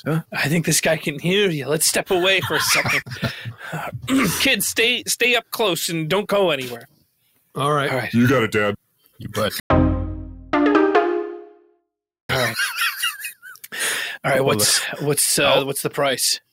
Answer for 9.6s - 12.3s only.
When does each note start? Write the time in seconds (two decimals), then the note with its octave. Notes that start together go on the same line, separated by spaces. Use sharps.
9.70 G1 F2 C3 C4 D#4
10.53 D4 F4
10.66 G#4
10.75 D#4 G4
10.95 F4 G#4